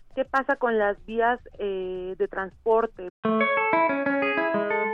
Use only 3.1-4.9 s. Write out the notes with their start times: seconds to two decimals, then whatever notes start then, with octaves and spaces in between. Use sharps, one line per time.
3.25 A3
3.41 C#5
3.57 A4
3.73 E4
3.89 C#4
4.06 C#4
4.22 G#4
4.37 E4
4.54 G#3
4.70 A4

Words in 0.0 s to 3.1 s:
¿Qué pasa con las vías eh, de transporte?